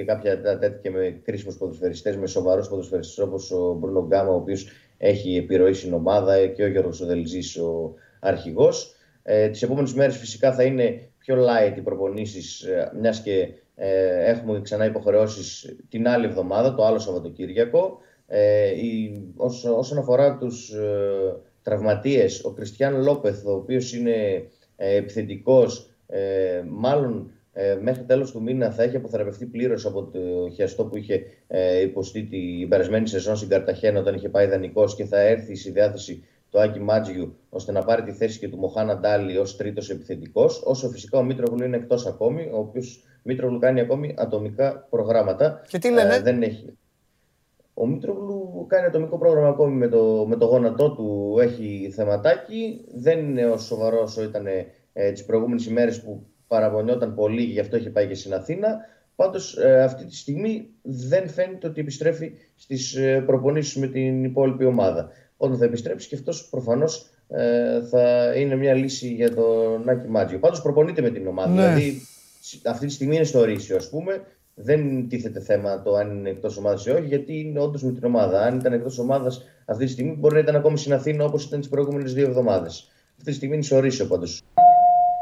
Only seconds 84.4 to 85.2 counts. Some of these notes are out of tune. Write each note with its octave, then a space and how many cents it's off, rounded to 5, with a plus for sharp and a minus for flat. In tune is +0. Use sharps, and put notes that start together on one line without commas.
F5 +30